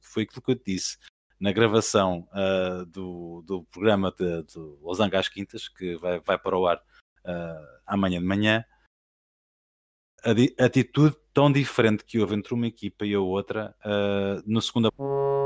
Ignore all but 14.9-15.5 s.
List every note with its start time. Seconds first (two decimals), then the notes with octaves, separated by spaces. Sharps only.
15.00 C#3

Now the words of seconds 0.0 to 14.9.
Foi aquilo que eu te disse na gravação uh, do, do programa de, de Los Angeles Quintas, que vai, vai para o ar uh, amanhã de manhã, a, atitude tão diferente que houve entre uma equipa e a outra uh, na segunda